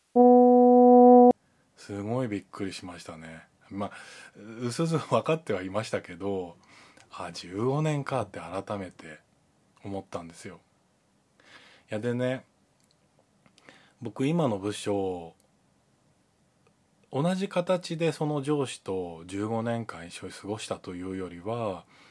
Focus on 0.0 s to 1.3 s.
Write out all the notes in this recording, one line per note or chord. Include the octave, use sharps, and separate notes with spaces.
B3